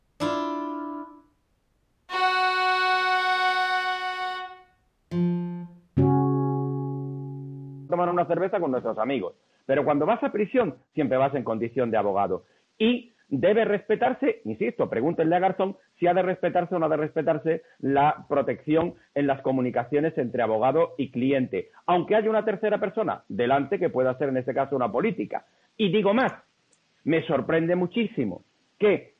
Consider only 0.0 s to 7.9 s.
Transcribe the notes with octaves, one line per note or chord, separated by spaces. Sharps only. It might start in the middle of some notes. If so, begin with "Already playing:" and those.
D4 E4 F4
F#4 F#5
F3
C#3 C#4 F#4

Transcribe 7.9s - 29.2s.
tomar una cerveza con nuestros amigos. Pero cuando vas a prisión, siempre vas en condición de abogado. Y debe respetarse, insisto, pregúntenle a Garzón si ha de respetarse o no ha de respetarse la protección en las comunicaciones entre abogado y cliente, aunque haya una tercera persona delante que pueda ser en este caso una política. Y digo más, me sorprende muchísimo que